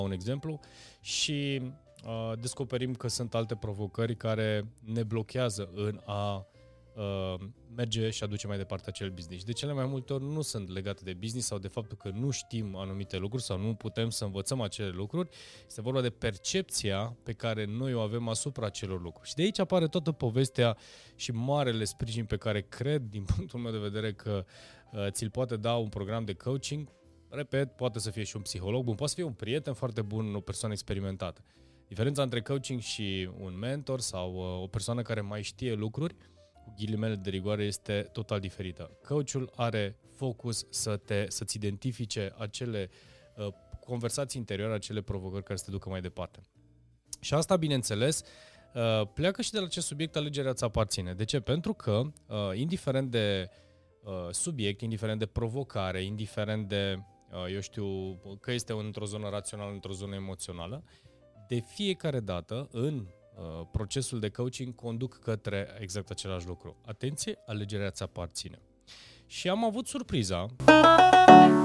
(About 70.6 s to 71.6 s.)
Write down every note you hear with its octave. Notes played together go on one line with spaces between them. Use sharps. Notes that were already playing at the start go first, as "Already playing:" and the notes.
Already playing: C2
D#4
E4
F#4
F#4
D3 F#3 A3 F#4